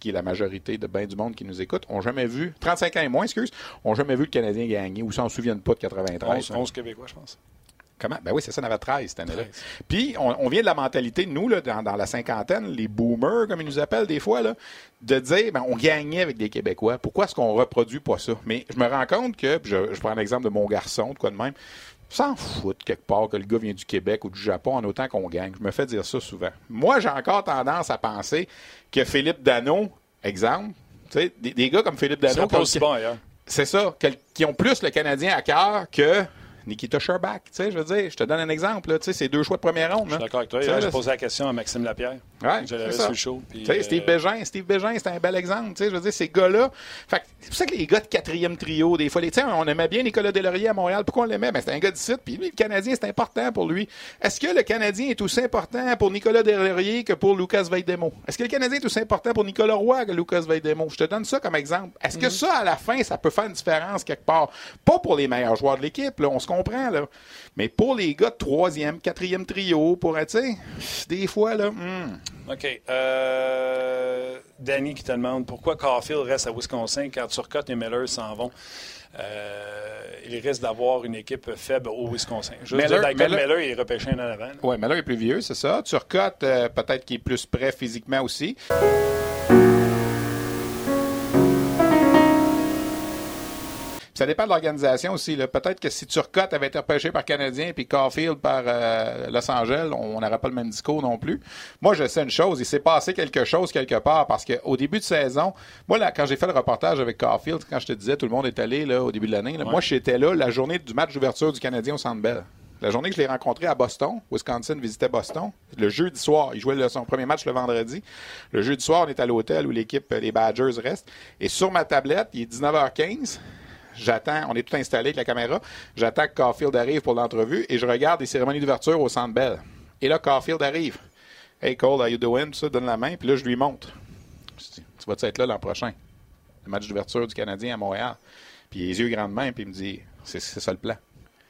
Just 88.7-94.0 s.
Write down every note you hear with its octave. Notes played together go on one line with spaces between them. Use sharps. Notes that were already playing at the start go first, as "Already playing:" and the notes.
Already playing: E1 B4 C#5 E5
G#4
A#1 A#2 F#3 F#4
C#4
C#2 C#3 F#3
E4
D#4
C#4
D#4